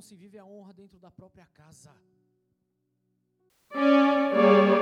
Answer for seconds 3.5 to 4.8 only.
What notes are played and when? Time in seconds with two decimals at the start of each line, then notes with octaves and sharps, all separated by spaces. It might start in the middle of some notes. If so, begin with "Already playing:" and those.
3.74 C#4 D5
4.33 G3 A#3 G#4 C#5 D5